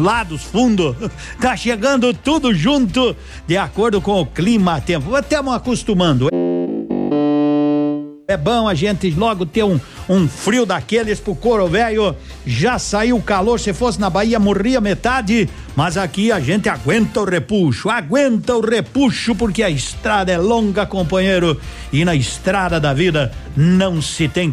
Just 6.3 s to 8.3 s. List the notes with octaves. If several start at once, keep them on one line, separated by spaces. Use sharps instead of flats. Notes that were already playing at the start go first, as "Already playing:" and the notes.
F2
A1
G1
D3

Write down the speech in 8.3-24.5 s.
é bom a gente logo ter um, um frio daqueles pro couro velho. Já saiu o calor, se fosse na Bahia morria metade, mas aqui a gente aguenta o repuxo, aguenta o repuxo porque a estrada é longa, companheiro, e na estrada da vida não se tem